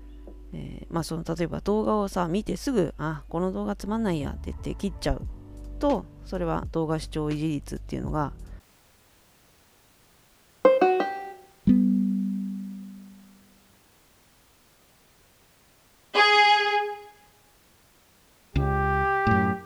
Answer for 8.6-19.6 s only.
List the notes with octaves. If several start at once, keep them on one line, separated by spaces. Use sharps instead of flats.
C5
F#4
G4
G3 B3
G#4
C#2 G4
F#2 A2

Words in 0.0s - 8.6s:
えー、まあその例えば動画をさ見てすぐあこの動画つまんないやって言って切っちゃうとそれは動画視聴維持率っていうのが